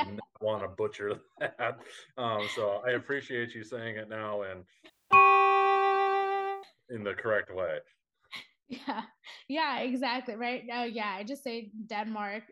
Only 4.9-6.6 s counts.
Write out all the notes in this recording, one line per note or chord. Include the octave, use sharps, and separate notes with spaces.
G4 C#6 D#7